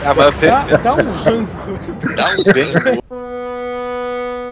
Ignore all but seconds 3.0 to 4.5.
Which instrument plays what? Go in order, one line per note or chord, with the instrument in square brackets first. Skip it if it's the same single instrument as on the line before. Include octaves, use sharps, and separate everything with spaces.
[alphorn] B3